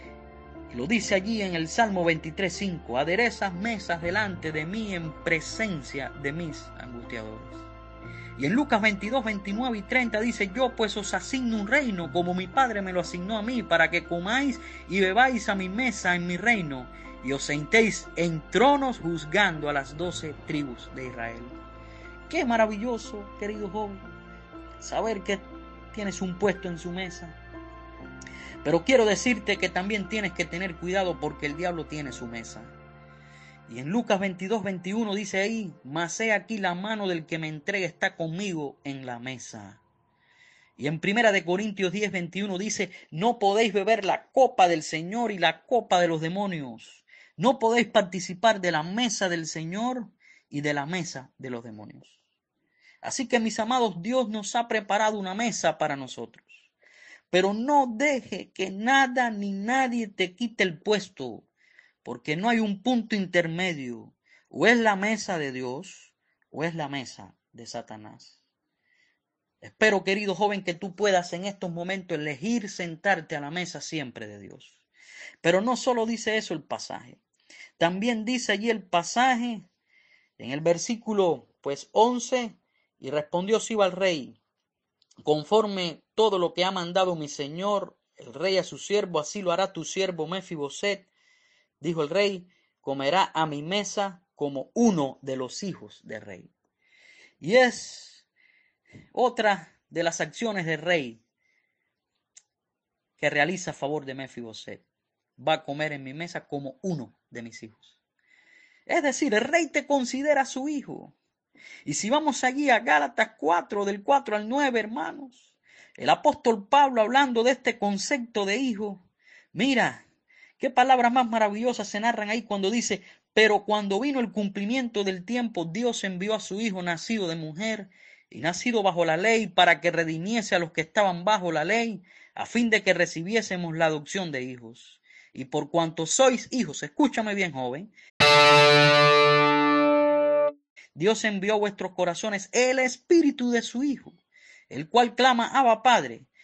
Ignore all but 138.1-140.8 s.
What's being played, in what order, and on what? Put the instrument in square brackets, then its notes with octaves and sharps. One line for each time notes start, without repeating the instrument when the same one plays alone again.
[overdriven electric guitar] D4 A4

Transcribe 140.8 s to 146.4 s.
Dios envió a vuestros corazones el espíritu de su Hijo, el cual clama Abba Padre.